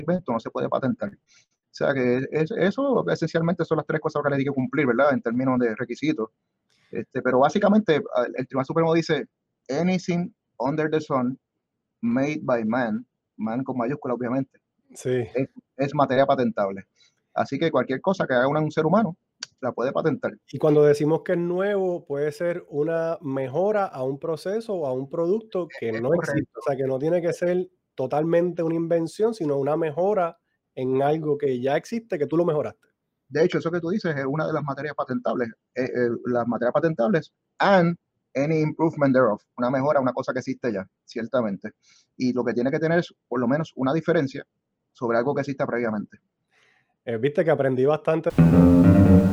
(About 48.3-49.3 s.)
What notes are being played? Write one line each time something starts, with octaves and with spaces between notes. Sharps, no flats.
E2
F2
G2
G2
F#2